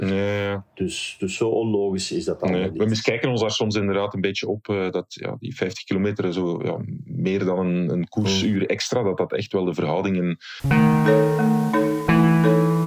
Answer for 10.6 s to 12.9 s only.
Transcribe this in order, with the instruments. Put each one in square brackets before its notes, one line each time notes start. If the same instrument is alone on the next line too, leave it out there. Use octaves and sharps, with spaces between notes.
[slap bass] C#3
[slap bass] D#3 [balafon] A3
[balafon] D#4 A4 C#5
A3
D#4 A4 C#5
[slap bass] E3 [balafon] A3
[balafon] D#4 A4 C#5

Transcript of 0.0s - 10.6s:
Nee. Dus, dus zo onlogisch is dat allemaal nee. niet. We miskijken ons daar soms inderdaad een beetje op uh, dat ja, die 50 kilometer zo ja, meer dan een, een koersuur extra, dat dat echt wel de verhoudingen